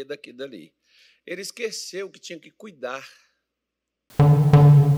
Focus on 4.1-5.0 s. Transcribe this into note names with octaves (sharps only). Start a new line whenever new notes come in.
D3
D#3
D3
C#3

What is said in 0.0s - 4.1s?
daqui dali. Ele esqueceu que tinha que cuidar